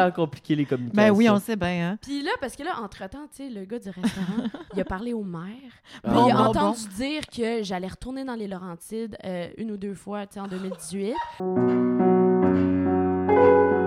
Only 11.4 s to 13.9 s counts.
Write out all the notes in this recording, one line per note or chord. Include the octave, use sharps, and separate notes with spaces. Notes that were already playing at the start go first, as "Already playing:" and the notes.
Already playing: F#3
B2
F#3
F#2
F#3
F#2 G#4
B4
G#4
F#3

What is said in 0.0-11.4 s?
tant compliqué, les communications. Ben oui, on sait bien, hein. Puis là, parce que là, entre-temps, tu sais, le gars du restaurant, il a parlé au maire. Puis il a bon, entendu dire que j'allais retourner dans les Laurentides euh, une ou deux fois, tu sais, en 2018.